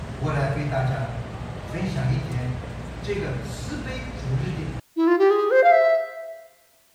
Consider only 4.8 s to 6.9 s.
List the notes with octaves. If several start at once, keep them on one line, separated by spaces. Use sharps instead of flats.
E4
F4
G4
G#4
C5
F5
E5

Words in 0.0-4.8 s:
我来给大家分享一点这个慈悲主日的